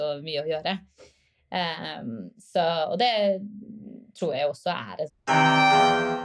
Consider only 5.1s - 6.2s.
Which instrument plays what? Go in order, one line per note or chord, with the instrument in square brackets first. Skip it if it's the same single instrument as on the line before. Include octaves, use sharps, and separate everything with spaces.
[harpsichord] C3 D#3 E3 [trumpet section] D5 G5
[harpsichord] E2 F3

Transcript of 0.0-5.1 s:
og mye å gjøre. Um, så, og det tror jeg også er en